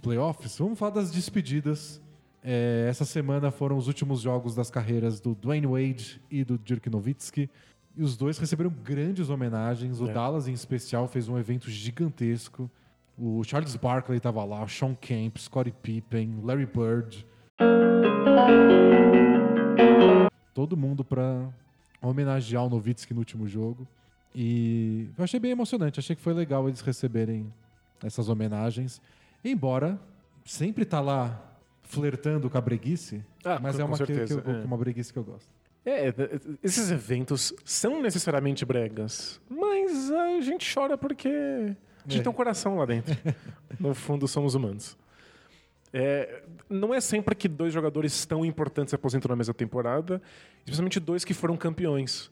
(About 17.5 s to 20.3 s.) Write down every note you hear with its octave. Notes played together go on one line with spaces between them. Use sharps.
F#2 A#3
F#2
C#2 G#3
C#2 C#4
B3
C#3 A#3
F#3
B2
B2
C#2
C#2
B2 A#3
F#3
G#3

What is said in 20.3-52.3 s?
todo mundo para homenagear o Nowitzki no último jogo. E eu achei bem emocionante, achei que foi legal eles receberem essas homenagens. Embora sempre tá lá flertando com a breguice, Ah, mas com- é uma, que- que eu- é. uma breguice que eu gosto. É, esses eventos são necessariamente bregas, mas a gente chora porque a gente É. tem um coração lá dentro. no fundo, somos humanos. É, não é sempre que dois jogadores tão importantes se aposentam na mesma temporada, especialmente dois que foram campeões.